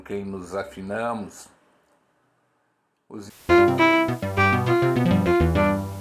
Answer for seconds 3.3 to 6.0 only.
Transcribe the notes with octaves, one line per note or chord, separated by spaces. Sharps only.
F2 F3 F4
G2 G3
C3 C4
E4
B2 B3
G2 G3
G2 G3 G4
B2 B3
B2 B3 F4
C3 C4
B2 B3
F3
G2 G3
F2 F3 F4
E2 E3
G2 G3 D4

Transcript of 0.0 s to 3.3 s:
quem nos afinamos, os